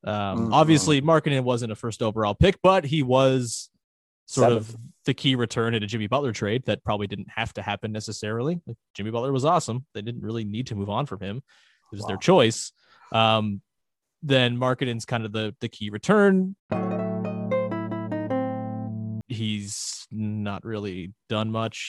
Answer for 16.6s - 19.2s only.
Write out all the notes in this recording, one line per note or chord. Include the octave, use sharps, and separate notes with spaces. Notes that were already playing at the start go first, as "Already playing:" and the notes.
A2 F#3 A3 D#5
C#5
D#5
E5
D#5
C5
E4
E4
D#4
C4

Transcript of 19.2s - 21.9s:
He's not really done much.